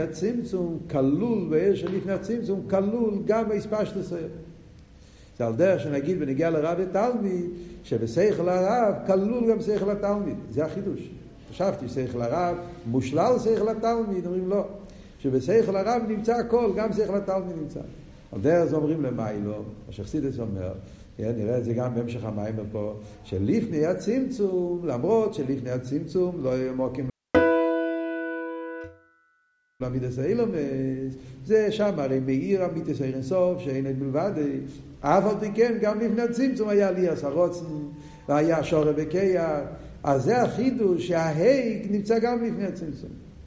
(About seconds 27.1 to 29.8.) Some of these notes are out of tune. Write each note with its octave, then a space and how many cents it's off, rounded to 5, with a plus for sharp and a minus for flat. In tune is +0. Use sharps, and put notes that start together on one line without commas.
E4 +0 B4 +0